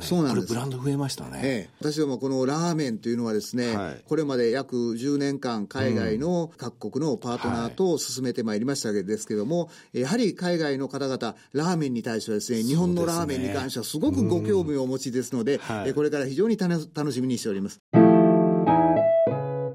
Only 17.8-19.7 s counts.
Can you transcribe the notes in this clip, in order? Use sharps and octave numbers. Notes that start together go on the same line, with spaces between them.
D#3 F3 A3 E4 G4
E2 D#4 E4 E5 G#5
E5
C#3 B4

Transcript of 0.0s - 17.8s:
そうなんです。これブランド増えましたね。ええ。私どもこのラーメンというのはですね、はい、これまで約10年間海外の各国のパートナーと進めてまいりましたわけですけども、やはり海外の方々、ラーメンに対してはですね、日本のラーメンに関してはすごくご興味をお持ちですので、はい、これから非常に楽しみにしております。